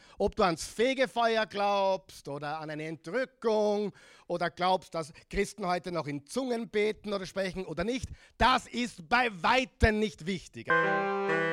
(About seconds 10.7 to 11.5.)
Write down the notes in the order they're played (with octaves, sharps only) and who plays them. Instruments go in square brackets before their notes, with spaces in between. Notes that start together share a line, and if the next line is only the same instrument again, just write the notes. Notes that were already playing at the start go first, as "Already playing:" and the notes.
Already playing: [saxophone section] E3 [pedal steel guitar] C5
[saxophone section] G3
E3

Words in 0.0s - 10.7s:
ob du ans Fegefeuer glaubst oder an eine Entrückung oder glaubst, dass Christen heute noch in Zungen beten oder sprechen oder nicht. Das ist bei weitem nicht wichtig.